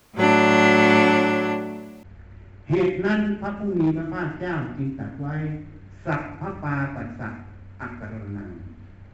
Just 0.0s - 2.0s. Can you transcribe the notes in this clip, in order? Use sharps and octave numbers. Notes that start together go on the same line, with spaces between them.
A2 F#3 D4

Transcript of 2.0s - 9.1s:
เหตุนั้นพระผู้มีพระภาคเจ้าจึงตรัสไว้สัพพปาปัสสะอักรนัง